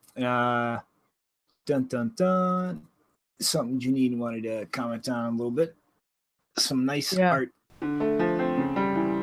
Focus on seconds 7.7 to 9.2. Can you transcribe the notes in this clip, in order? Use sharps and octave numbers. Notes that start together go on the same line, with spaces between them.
D3
A3
F3
C4
C#3
G3
E3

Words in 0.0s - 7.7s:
Uh, dun dun dun. Something Janine wanted to comment on a little bit. Some nice Yeah. art